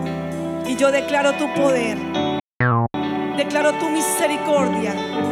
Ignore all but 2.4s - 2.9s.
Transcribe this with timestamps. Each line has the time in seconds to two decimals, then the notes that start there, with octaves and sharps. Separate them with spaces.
2.60 B2
2.71 A#2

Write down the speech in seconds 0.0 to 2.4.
Y yo declaro tu poder,